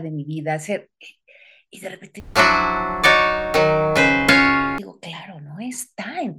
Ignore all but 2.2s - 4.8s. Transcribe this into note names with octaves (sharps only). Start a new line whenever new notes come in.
F3 F#3 D4 E4 F#4
D#4 F#4 C#5 D5
D#3 F#3
C#3 B4 C5
C#4 F4 F#4 C#5 F5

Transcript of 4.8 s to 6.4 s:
digo, claro, no está en